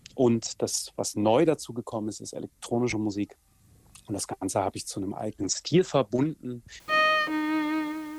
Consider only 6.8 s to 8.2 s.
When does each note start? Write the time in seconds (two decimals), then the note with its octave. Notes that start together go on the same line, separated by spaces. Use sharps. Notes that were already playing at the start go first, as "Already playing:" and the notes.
6.90 D#5
7.31 D#4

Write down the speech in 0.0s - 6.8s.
Und das, was neu dazu gekommen ist, ist elektronische Musik. Und das Ganze habe ich zu einem eigenen Stil verbunden,